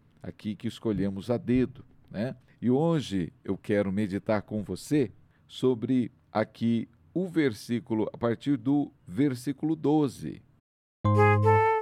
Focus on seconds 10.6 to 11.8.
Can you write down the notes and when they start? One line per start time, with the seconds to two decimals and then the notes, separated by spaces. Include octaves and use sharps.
11.05 G#2 C5 C6
11.16 G#4
11.44 A4